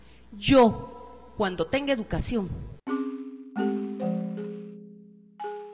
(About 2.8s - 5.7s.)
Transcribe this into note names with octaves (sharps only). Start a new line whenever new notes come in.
C4 C#4 G#4 D6
G#3 A3 C4 G4 A4
F3 G#3 C5
G#4
G#4 G#5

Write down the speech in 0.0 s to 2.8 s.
Yo, cuando tenga educación,